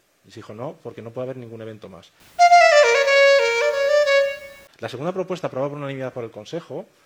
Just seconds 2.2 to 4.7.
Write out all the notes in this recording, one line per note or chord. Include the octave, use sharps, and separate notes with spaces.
F5
F5
E5
D5
A#4
C#5
C#5
A#4
D5
C#5
D5
C#5